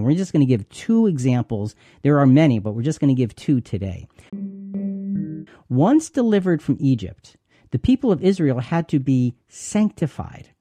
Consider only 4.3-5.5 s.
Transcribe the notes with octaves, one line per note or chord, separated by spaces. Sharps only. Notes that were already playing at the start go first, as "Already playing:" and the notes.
G3
G3
D#3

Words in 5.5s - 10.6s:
Once delivered from Egypt, the people of Israel had to be sanctified.